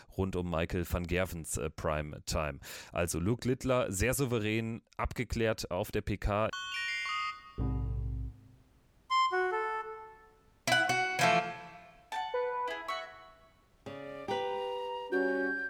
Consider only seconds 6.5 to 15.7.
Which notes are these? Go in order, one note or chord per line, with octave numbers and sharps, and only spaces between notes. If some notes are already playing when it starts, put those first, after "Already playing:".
C#6 F#6 G7
A#6 D7 F7
C7
C#6 D#6
A#1 G#2 C3
C6
F#4
A4
E4 F#5
F#4
E3 F3 A3
F#5 G5 A5
B4
E4 G#4
F#4 E5 C#6
C#3 D5
G4 B4 A#5
G3 C#4 F#4 G6